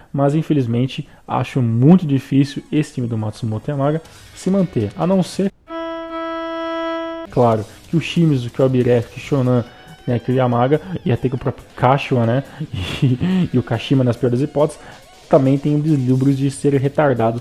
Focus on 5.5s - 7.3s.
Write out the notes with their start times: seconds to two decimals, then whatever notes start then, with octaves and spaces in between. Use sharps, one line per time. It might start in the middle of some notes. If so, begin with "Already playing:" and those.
5.68 E4
6.11 E4